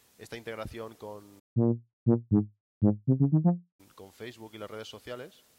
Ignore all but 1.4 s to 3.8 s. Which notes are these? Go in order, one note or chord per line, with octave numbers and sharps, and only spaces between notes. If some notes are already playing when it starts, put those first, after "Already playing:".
A#2
A#2
G#2
G#2
C3
C#3
D#3
F3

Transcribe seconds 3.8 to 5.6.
con Facebook y las redes sociales.